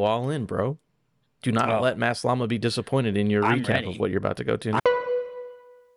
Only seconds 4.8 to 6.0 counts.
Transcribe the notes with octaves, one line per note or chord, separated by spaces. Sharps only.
B4